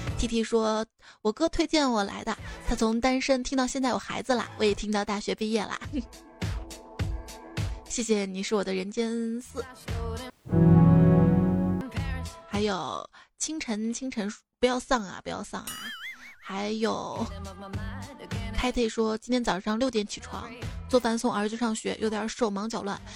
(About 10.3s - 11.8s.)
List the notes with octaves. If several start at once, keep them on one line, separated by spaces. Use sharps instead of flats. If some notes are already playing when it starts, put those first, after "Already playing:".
G1 F#2 B2 E3 F#3 C#4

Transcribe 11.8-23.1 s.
还有清晨清晨不要丧啊不要丧啊，还有。”开特说：“今天早上六点起床，做饭送儿子上学，有点手忙脚乱。